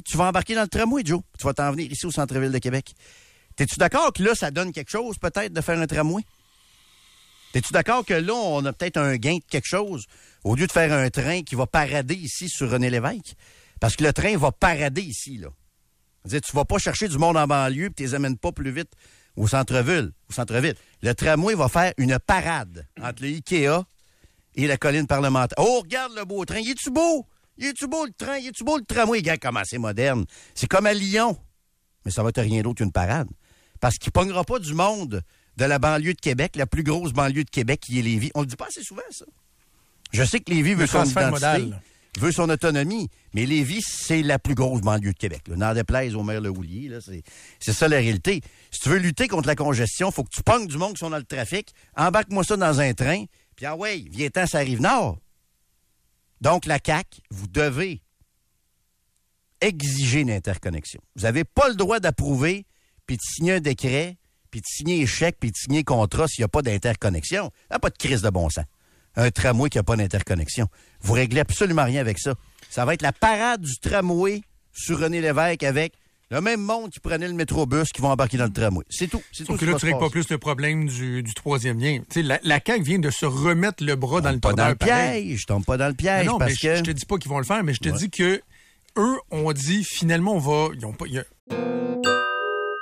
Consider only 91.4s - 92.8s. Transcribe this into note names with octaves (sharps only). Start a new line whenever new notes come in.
C3 F3 A#3 B3
F#4 B4 D5 D#6 G6 F7
G#4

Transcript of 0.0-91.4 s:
Tu vas embarquer dans le tramway, Joe. Tu vas t'en venir ici au centre-ville de Québec. T'es-tu d'accord que là, ça donne quelque chose, peut-être, de faire un tramway? T'es-tu d'accord que là, on a peut-être un gain de quelque chose au lieu de faire un train qui va parader ici sur René Lévesque? Parce que le train va parader ici, là. C'est-à-dire, tu vas pas chercher du monde en banlieue et tu les amènes pas plus vite au centre-ville. Au centre-ville. Le tramway va faire une parade entre le Ikea et la colline parlementaire. Oh, regarde le beau train. Il est-tu beau? Il est-tu beau le train? Il est-tu beau le tramway? Regarde comment c'est moderne. C'est comme à Lyon. Mais ça va être rien d'autre qu'une parade. Parce qu'il pognera pas du monde de la banlieue de Québec, la plus grosse banlieue de Québec qui est Lévis. On le dit pas assez souvent, ça. Je sais que Lévis veut son identité, modal. veut son autonomie, mais Lévis, c'est la plus grosse banlieue de Québec. N'en déplaise au maire Le Houlier, là, c'est, ça la réalité. Si tu veux lutter contre la congestion, faut que tu pognes du monde qui sont dans le trafic, embarque-moi ça dans un train, puis ah ouais, viens-t'en, ça arrive nord. Donc, la CAQ, vous devez exiger une interconnexion. Vous n'avez pas le droit d'approuver, puis de signer un décret, puis de signer chèque, puis de signer contrat s'il n'y a pas d'interconnexion. Il n'y a pas de crise de bon sens. Un tramway qui n'a pas d'interconnexion. Vous réglez absolument rien avec ça. Ça va être la parade du tramway sur René Lévesque avec le même monde qui prenait le métrobus qui vont embarquer dans le tramway. C'est tout. C'est tout. Que là, va tu règles pas plus le problème du, du troisième lien. Tu sais, la, la CAQ vient de se remettre le bras dans le Pas dans le piège. Je tombe pas dans le piège Non, non, parce mais je- que. je te dis pas qu'ils vont le faire, mais je te Ouais. dis que eux ont dit finalement on va, ils ont pas, ils-